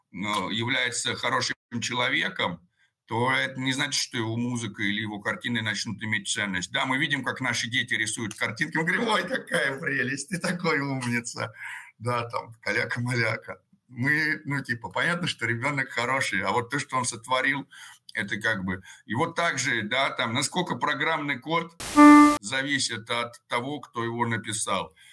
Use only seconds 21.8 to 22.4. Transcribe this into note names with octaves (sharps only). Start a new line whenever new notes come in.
D4